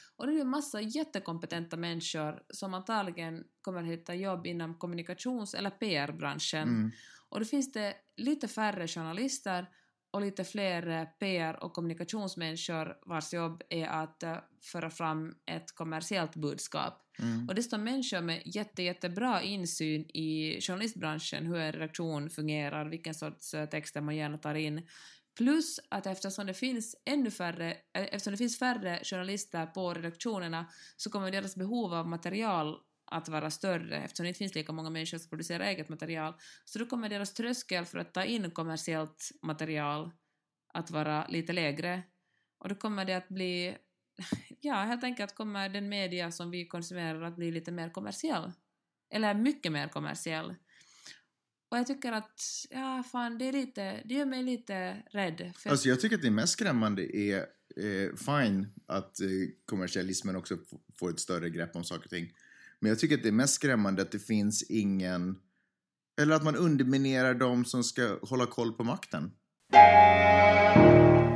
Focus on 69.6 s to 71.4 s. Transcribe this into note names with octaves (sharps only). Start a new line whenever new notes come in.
F#2 G#3 G4 E5 F5 G#5
D#2 A#2 D#4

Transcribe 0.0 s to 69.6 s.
Och det är en massa jättekompetenta människor som antagligen kommer att hitta jobb inom kommunikations eller PR-branschen. Mm. Och då finns det lite färre journalister och lite fler eh, PR och kommunikationsmänniskor vars jobb är att eh, föra fram ett kommersiellt budskap. Mm. Och det står människor med jätte, jättebra insyn i journalistbranschen, hur en redaktion fungerar, vilken sorts eh, texter man gärna tar in. Plus att eftersom det finns ännu färre, eftersom det finns färre journalister på redaktionerna så kommer deras behov av material att vara större eftersom det inte finns lika många människor som producerar eget material. Så då kommer deras tröskel för att ta in kommersiellt material att vara lite lägre. Och då kommer det att bli, ja helt enkelt kommer den media som vi konsumerar att bli lite mer kommersiell. Eller mycket mer kommersiell. Och jag tycker att, ja fan, det är lite, det gör mig lite rädd. För Alltså jag tycker att det mest skrämmande är eh, fine att eh, kommersialismen också får ett större grepp om saker och ting. Men jag tycker att det är mest skrämmande att det finns ingen... Eller att man underminerar de som ska hålla koll på makten.